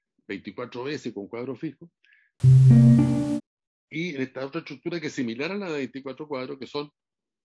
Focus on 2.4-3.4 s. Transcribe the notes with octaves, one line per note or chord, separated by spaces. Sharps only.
C3
A#3
D4